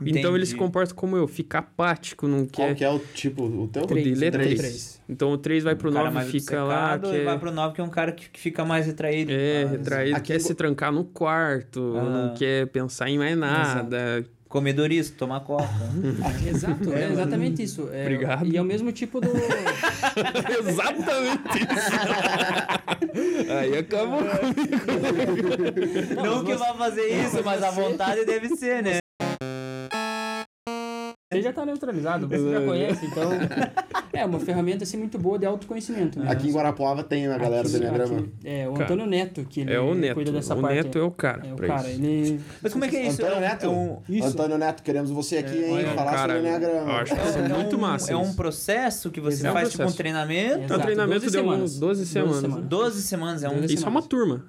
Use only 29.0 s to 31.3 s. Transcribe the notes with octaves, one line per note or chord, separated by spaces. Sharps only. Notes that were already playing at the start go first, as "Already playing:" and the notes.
C#3 F3 G#3
C3
A3 A4 G#5
A#3